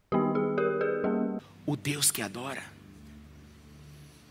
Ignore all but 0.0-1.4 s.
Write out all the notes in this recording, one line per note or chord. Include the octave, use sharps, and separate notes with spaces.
D#3 G3 B3 D#4 G4
G#4
G4 A#4
G#4 B4
G3 A#3 C#4 G#4